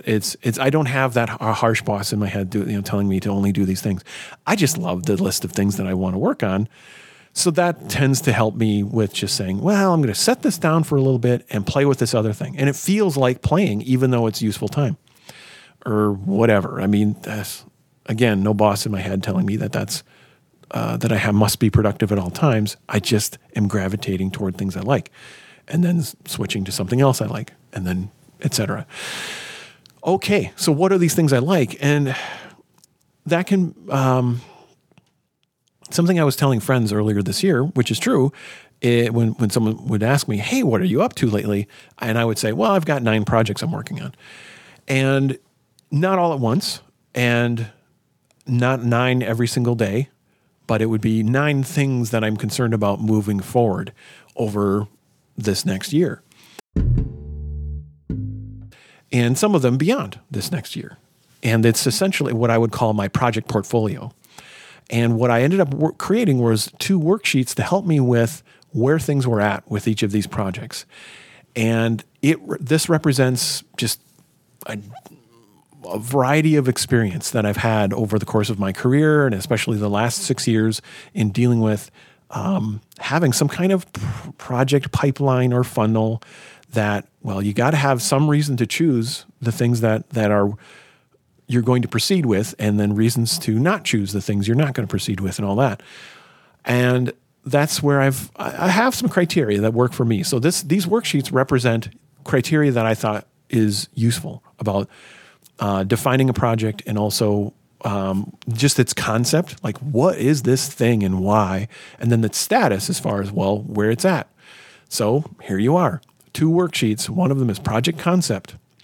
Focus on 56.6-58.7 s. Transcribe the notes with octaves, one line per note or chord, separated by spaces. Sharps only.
E1 A#1
D2
G#1